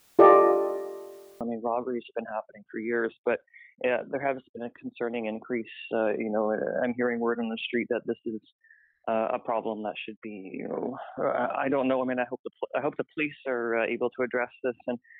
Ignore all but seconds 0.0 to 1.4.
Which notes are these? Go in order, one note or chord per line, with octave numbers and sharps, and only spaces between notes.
F4 G4 A4 D5 D#5